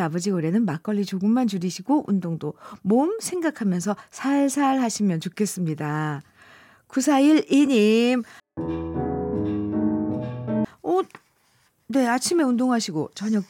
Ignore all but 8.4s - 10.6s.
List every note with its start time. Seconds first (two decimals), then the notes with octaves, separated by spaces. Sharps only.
8.57 E2
8.94 C#3 F#3 B3
9.33 G#2
9.72 D#3 A3 D#4 F#4
10.10 B2
10.48 A3 D#4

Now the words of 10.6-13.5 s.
어, 네, 아침에 운동하시고 저녁